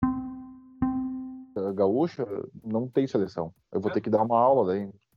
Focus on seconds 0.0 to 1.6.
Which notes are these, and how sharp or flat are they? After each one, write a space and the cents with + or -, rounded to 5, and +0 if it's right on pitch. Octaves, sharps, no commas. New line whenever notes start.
C4 -25
C4 -15